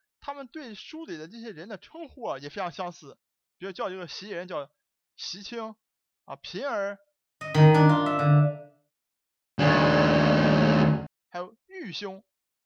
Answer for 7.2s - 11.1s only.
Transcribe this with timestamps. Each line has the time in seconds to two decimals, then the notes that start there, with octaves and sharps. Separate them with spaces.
7.41 D#5
7.54 D#3
7.74 D4
7.89 F4
8.06 E5
8.19 D3
9.59 D#2 D4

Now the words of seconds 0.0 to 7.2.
他们对书里的这些人的称呼啊也非常相似，比如叫一个袭人叫袭青啊，平儿